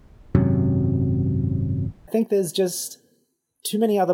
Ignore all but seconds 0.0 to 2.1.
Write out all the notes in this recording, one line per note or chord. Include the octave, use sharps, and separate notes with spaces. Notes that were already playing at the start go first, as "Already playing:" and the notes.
G#1 F#2 C3 F#3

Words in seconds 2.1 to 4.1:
think there's just too many other